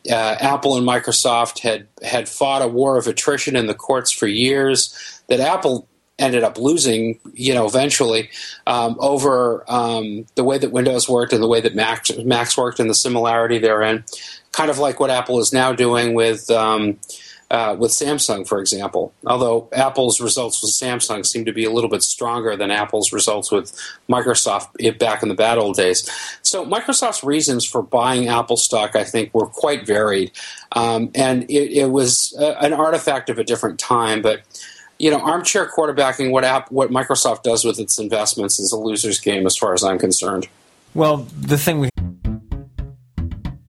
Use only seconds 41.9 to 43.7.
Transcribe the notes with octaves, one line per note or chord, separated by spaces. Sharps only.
F2
A2
C#3
C#3
E2
G2
C#3